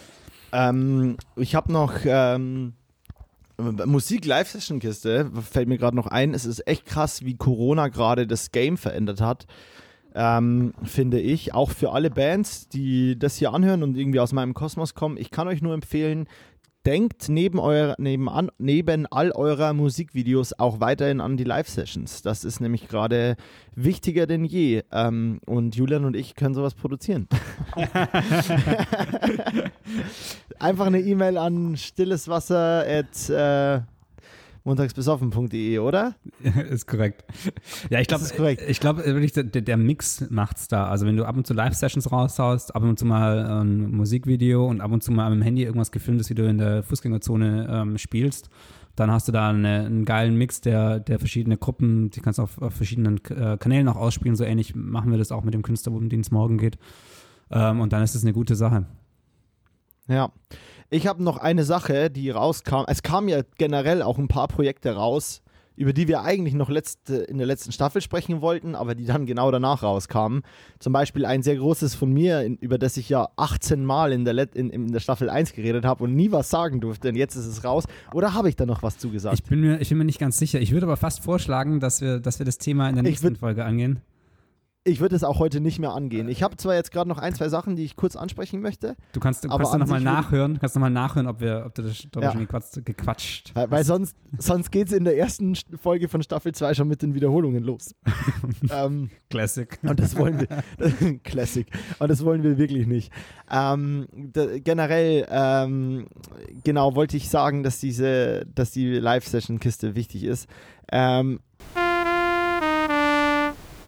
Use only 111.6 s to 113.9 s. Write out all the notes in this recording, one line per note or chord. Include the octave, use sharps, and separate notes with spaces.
F4
F4
D#4
D4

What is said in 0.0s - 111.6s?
Ähm, ich habe noch ähm, Musik-Live-Session-Kiste, fällt mir gerade noch ein. Es ist echt krass, wie Corona gerade das Game verändert hat ähm, finde ich. Auch für alle Bands, die das hier anhören und irgendwie aus meinem Kosmos kommen. Ich kann euch nur empfehlen, denkt neben, euer, nebenan, neben all eurer Musikvideos auch weiterhin an die Live-Sessions. Das ist nämlich gerade wichtiger denn je. Ähm, und Julian und ich können sowas produzieren. Einfach eine E-Mail an stilleswasser at äh, montagsbesoffen.de, oder? ist korrekt. Ja, ich glaube, ich glaube, der, der Mix macht's da. Also wenn du ab und zu Live-Sessions raushaust, ab und zu mal ein ähm, Musikvideo und ab und zu mal am Handy irgendwas gefilmt ist, wie du in der Fußgängerzone ähm, spielst, dann hast du da eine, einen geilen Mix der, der verschiedene Gruppen, die kannst du auf, auf verschiedenen äh, Kanälen auch ausspielen. So ähnlich machen wir das auch mit dem Künstler, um den es morgen geht. Ähm, und dann ist es eine gute Sache. Ja. Ich habe noch eine Sache, die rauskam. Es kamen ja generell auch ein paar Projekte raus, über die wir eigentlich noch letzte, in der letzten Staffel sprechen wollten, aber die dann genau danach rauskamen. Zum Beispiel ein sehr großes von mir, in, über das ich ja 18 Mal in der, Let in, in der Staffel 1 geredet habe und nie was sagen durfte. Und jetzt ist es raus. Oder habe ich da noch was zugesagt? Ich bin, mir, ich bin mir nicht ganz sicher. Ich würde aber fast vorschlagen, dass wir, dass wir das Thema in der nächsten Folge angehen ich würde es auch heute nicht mehr angehen. Ich habe zwar jetzt gerade noch ein, zwei Sachen, die ich kurz ansprechen möchte. Du kannst, du kannst nochmal nachhören, kannst noch mal nachhören, ob wir, ob du das ja. schon gequatscht, gequatscht Weil, weil sonst, sonst geht es in der ersten Folge von Staffel 2 schon mit den Wiederholungen los. ähm, Classic. Und das wollen wir, Classic. Und das wollen wir wirklich nicht. Ähm, da, generell, ähm, genau, wollte ich sagen, dass diese, dass die Live-Session-Kiste wichtig ist. Ähm,